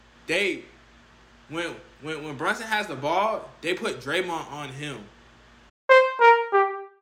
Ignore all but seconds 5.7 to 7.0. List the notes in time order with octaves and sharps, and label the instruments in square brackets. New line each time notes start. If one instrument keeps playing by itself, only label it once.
[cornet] C5
A#4
G4